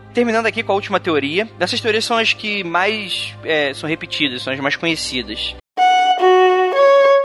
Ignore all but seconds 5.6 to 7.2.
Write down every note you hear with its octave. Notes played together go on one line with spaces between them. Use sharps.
F#5
F#4
C#5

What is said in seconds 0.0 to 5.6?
Terminando aqui com a última teoria. Essas teorias são as que mais é, são repetidas, são as mais conhecidas.